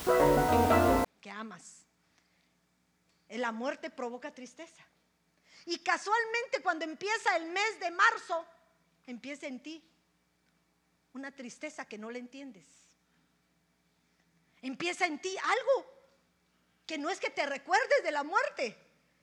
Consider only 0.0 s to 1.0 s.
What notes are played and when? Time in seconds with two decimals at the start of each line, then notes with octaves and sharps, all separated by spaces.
0.07 F#4 B4 E5
0.20 F#1 D3 C#5 A#5
0.36 B3 F#5
0.49 F2 A#3 D#4
0.70 F2 A#3 D4 F4 E5 F5
0.88 A1 C4 G#4 C5